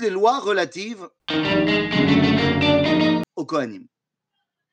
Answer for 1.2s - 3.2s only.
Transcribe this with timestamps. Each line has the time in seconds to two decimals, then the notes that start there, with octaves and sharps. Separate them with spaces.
1.30 D#3
1.45 A#1 G#2 D#3 G3
1.68 G#3
1.93 F#1 F#2 D3 F#3 G#3
2.08 A3
2.24 A3
2.38 F#1 F#2 D3 F#3 A#3
2.62 D4
2.85 G#2 F3 A#3 D#4
3.01 D#4